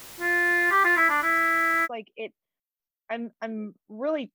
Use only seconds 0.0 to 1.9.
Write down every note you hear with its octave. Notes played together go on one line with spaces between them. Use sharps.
F4
G4
F4
E4
D4
E4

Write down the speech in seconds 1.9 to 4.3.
like it I'm I'm really